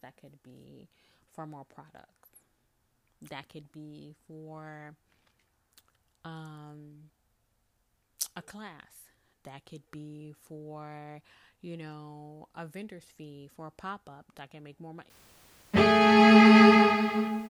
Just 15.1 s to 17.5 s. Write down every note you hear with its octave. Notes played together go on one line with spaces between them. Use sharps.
A3 G#4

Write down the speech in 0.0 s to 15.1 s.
That could be for more products. That could be for um, a class. That could be for, you know, a vendor's fee for a pop up that can make more money.